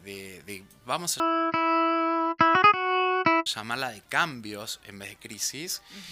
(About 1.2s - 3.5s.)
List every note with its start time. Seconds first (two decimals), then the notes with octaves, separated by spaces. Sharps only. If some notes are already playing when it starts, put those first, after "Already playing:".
Already playing: E4
1.54 E4
2.41 E4
2.55 F#4
2.64 G#4
2.74 F#4
3.26 E4